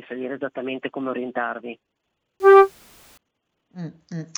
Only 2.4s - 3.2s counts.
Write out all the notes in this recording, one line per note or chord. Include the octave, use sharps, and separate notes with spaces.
G4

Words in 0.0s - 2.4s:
sa dire esattamente come orientarvi.